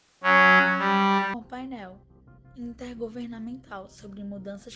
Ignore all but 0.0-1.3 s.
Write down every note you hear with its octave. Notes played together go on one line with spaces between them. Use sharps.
F#3 C#4
G3